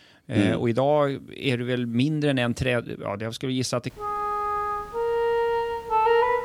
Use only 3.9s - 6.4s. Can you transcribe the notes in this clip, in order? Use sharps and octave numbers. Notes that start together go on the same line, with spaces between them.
G#4
A#4
A4
A#4
B4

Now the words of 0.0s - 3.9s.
Eh, Mm. och idag är det väl mindre än en tredjedel, ja, jag skulle gissa att det